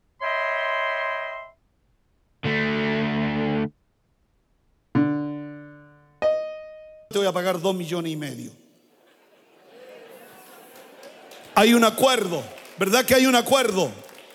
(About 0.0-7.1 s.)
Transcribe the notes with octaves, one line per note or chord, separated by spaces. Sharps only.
C#5 D#5 E5 G5 B5 C6
D3 A3
D3
D#5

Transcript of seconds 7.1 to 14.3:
te voy a pagar 2 millones y medio. Hay un acuerdo, ¿verdad que hay un acuerdo?